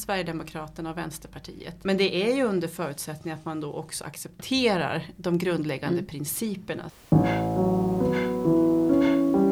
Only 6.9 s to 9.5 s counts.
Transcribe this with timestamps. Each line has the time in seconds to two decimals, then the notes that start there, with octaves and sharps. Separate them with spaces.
7.12 A1
7.56 F#3
8.00 B3
8.45 E3
8.89 C#4
9.34 G3